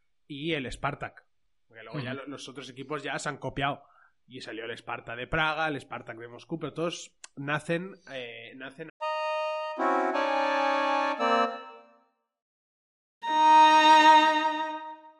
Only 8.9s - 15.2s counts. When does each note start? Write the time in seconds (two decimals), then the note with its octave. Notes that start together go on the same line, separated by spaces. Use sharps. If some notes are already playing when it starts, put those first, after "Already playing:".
9.02 D#5 A#5
9.78 C4 C#4 E4 F#4
10.14 C#4 D#4 C#5 D5 G#5 A5
11.19 A#3 C4 D5 E6
13.28 D#4 A#5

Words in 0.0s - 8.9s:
y el Spartak. Porque luego ya lo- los otros equipos ya se han copiado. Y salió el Sparta de Praga, el Spartak de Moscú, pero todos nacen, eh, nacen